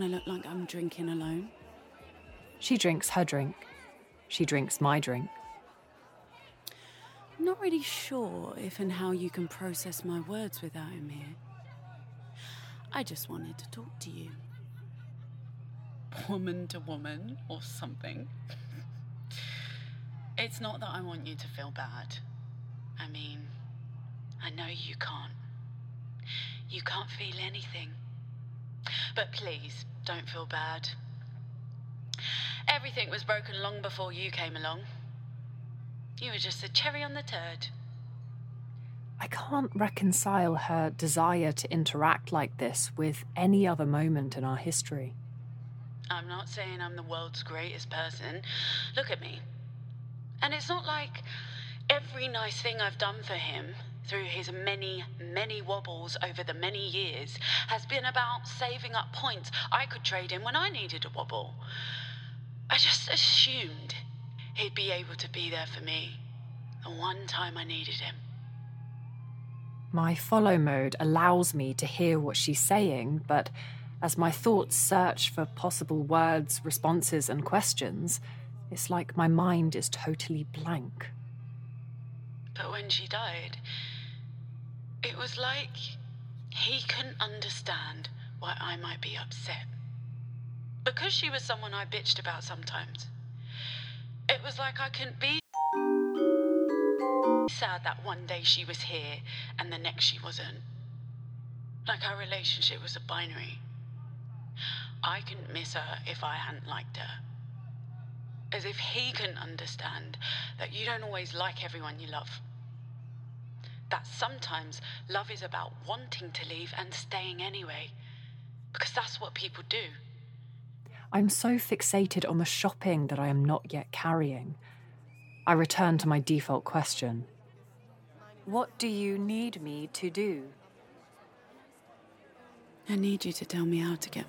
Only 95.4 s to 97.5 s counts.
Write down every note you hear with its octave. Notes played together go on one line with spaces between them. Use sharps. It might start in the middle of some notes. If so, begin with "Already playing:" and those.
G5 A#5
B3 D4 G4
D#4 E4 F#4 C#5
D4 G#4 B4 B5
D4 B4 C5 G5 C6
A#3 D#4 F#4 C5 A#5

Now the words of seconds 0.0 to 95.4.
to look like I'm drinking alone. She drinks her drink. She drinks my drink. I'm not really sure if and how you can process my words without him here. I just wanted to talk to you. Woman to woman or something. It's not that I want you to feel bad. I mean, I know you can't. You can't feel anything. But please, don't feel bad. Everything was broken long before you came along. You were just a cherry on the turd. I can't reconcile her desire to interact like this with any other moment in our history. I'm not saying I'm the world's greatest person. Look at me. And it's not like every nice thing I've done for him through his many, many wobbles over the many years has been about saving up points I could trade in when I needed a wobble. I just assumed he'd be able to be there for me the one time I needed him. My follow mode allows me to hear what she's saying, but as my thoughts search for possible words, responses, and questions, it's like my mind is totally blank. But when she died, it was like he couldn't understand why I might be upset. Because she was someone I bitched about sometimes. It was like I couldn't be